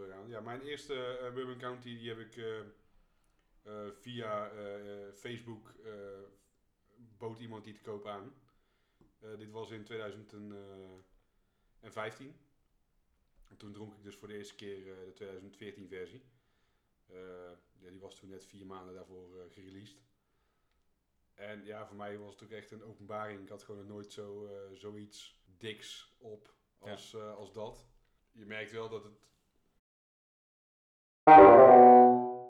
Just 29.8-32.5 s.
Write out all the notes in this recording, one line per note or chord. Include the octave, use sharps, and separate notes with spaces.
D#3
G2
A#2
C3
B2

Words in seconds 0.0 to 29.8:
er weer aan. Ja, mijn eerste Bourbon County die heb ik via eh, eh, Facebook eh, bood iemand die te koop aan. Eh, dit was in 2015. En toen dronk ik dus voor de eerste keer eh, de 2014 versie. Eh, ja, die was toen net vier maanden daarvoor eh gereleased. En ja, voor mij was het ook echt een openbaring. Ik had gewoon nooit zo, eh, zoiets diks op als, eh, als dat. Je merkt wel dat het,